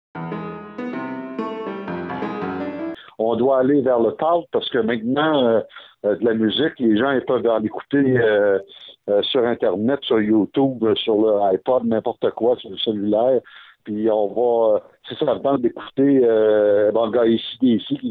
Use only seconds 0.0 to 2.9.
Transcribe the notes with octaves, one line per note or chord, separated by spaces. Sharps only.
E2
G#3
B3
C3
A3
G3
F2
C2
G#3
F#2
D4
E4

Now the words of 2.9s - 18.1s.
On doit aller vers le talk parce que maintenant, euh, euh, de la musique, les gens ils peuvent en écouter euh, euh, sur Internet, sur YouTube, sur le iPod, n'importe quoi, sur le cellulaire. Puis on va, euh, si ça tente d'écouter euh, bon, le gars ici, ici qui